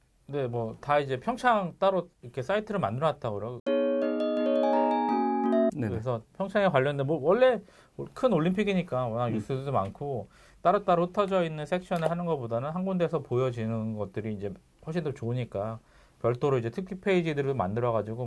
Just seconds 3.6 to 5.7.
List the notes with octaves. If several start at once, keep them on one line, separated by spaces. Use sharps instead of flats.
B3 D#4 G#4 C#5
B3 D#4 G#4 D#5
D#5
B3 D#4 G#4 D#5
C#5
D#5
G#5
B3 D#4 G#4 A#5
G#5
A#3 C#4 F#4 G#5
A#3 C#4 F#4
E5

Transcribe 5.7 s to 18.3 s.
네네. 그래서 평창에 관련된 뭐 원래 큰 올림픽이니까 워낙 음. 뉴스도 많고 따로따로 흩어져 있는 섹션을 하는 것보다는 한 군데서 보여지는 것들이 이제 훨씬 더 좋으니까 별도로 이제 특기 페이지들을 만들어 가지고